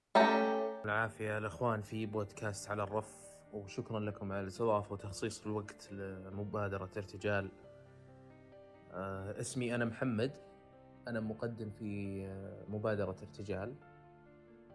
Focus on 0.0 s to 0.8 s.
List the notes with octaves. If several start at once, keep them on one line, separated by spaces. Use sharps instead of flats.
A3 C#4 G4 A#5